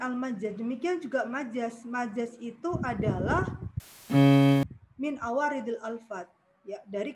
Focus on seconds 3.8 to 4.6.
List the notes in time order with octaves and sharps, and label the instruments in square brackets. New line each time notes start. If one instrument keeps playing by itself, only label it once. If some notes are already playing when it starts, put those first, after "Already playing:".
[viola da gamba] C#3